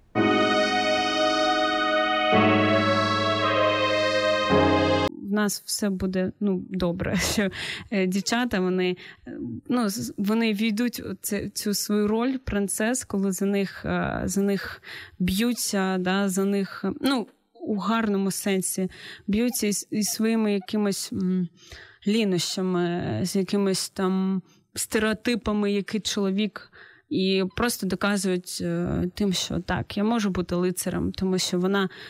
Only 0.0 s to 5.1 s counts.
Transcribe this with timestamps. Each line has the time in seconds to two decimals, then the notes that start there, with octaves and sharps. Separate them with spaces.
0.15 A2 G#3 C4 D#4 F#4 D#5 F#5
0.69 D#5 F#5
2.32 G#2 F#3 A3 C#5 E5
3.42 C5 D#5
4.50 F#2 D#3 F#3 C#4 G#4 C5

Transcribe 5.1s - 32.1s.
в нас все буде ну, добре. Що е, дівчата вони ну, вони війдуть цю, цю свою роль принцес, коли за них е, за них б'ються, да, за них ну, у гарному сенсі б'ються із, своїми якимось м, лінощами, з якимись там стереотипами, який чоловік і просто доказують е, тим, що так, я можу бути лицарем, тому що вона